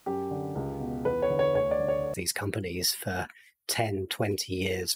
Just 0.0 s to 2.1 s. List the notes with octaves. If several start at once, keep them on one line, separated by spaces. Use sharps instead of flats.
F#2 G4
D3
C#2
B2
E2 B4
C#5
D3
C#5
D2 C#5
D5
D3
C#5